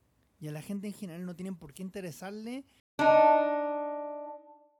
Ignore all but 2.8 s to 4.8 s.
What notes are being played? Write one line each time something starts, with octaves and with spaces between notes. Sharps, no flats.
D4 D#4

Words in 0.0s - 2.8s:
Y a la gente en general no tienen por qué interesarle